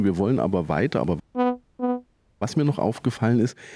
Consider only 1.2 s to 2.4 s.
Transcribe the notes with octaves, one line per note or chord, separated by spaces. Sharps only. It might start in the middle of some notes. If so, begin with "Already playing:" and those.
B3
B3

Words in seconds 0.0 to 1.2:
Wir wollen aber weiter. Aber